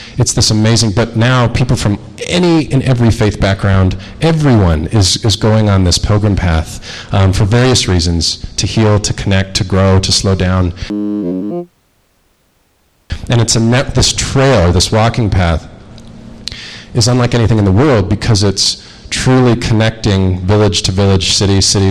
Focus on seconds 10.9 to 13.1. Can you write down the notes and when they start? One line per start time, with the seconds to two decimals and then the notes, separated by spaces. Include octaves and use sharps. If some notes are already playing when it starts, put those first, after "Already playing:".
Already playing: G#2
11.23 F2
11.32 F#2
11.42 G#2
11.51 F3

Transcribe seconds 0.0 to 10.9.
it's this amazing, but now people from any and every faith background, everyone is, is going on this pilgrim path um, for various reasons to heal, to connect, to grow, to slow down.